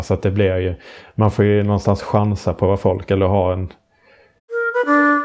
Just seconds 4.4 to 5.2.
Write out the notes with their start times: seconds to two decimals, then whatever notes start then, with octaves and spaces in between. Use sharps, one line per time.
4.51 A#4
4.73 B4
4.86 D4